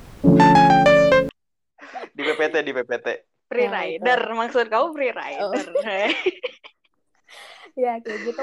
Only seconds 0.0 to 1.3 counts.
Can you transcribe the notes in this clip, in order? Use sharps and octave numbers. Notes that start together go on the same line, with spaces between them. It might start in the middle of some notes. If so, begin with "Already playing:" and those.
D3 F3 A3 C#4
A5
G#5
G5
D5
C5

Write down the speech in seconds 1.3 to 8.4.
di PPT di PPT free ya, rider itu. maksud kamu free rider. Oh. ya kayak gitu.